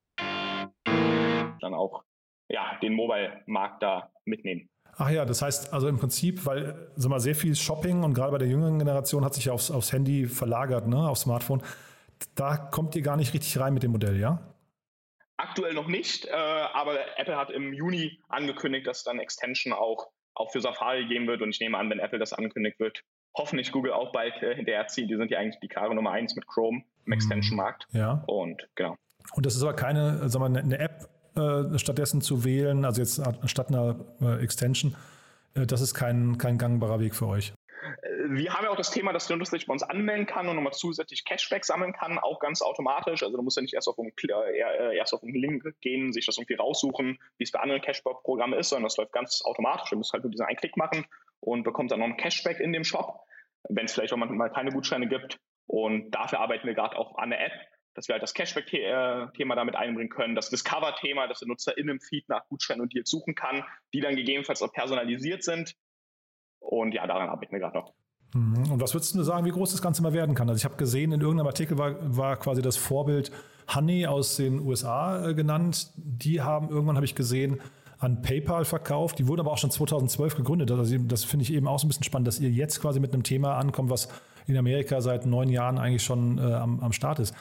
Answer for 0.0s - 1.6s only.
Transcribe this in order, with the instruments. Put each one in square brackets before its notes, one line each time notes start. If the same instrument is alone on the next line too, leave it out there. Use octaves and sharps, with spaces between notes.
[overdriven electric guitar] G2 F4
[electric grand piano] A2 E3 [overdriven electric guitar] G#3 F4 [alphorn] A#3